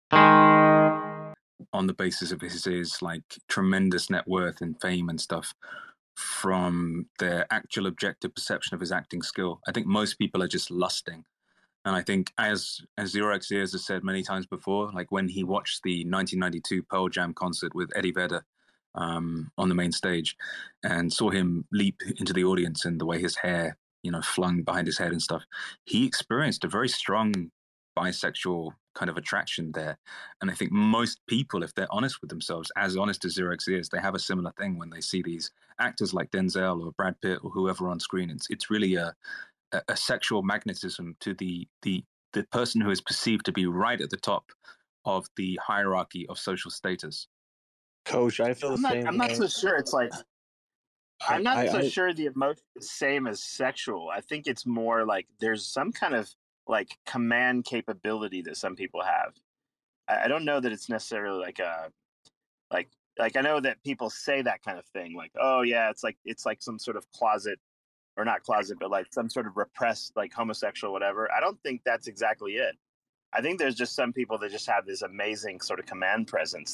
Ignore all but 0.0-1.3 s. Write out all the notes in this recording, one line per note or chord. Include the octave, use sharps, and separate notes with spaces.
D#3 G#3